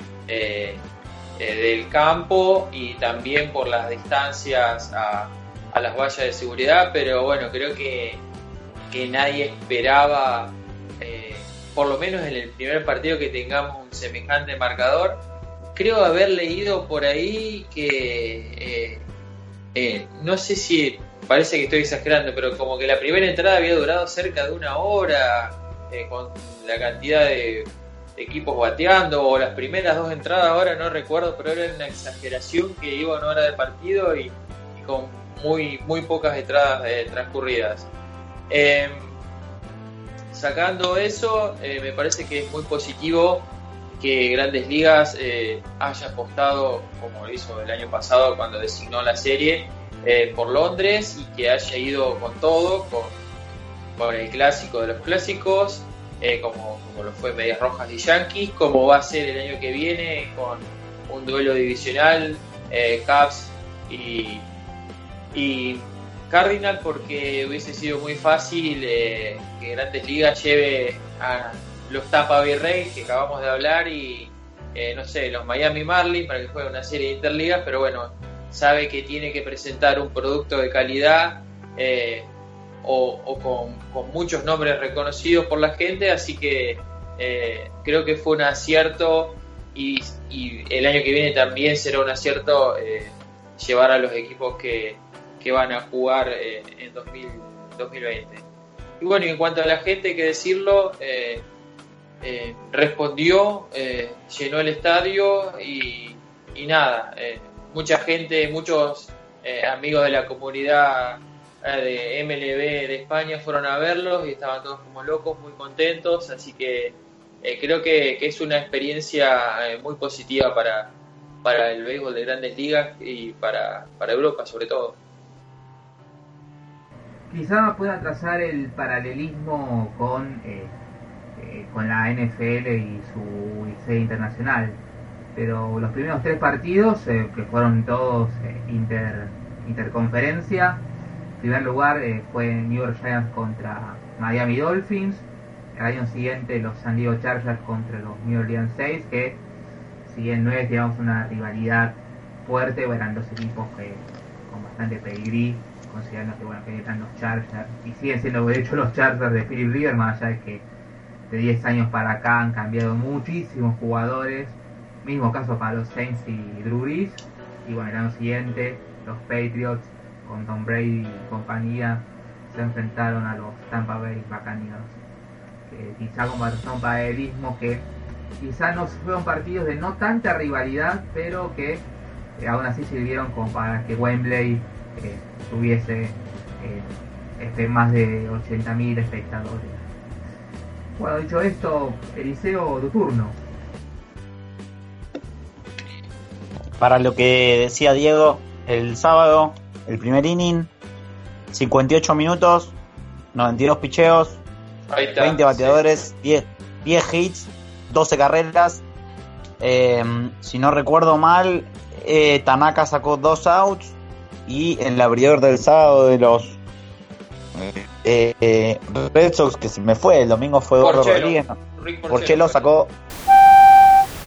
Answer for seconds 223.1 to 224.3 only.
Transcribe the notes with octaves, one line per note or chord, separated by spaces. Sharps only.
G5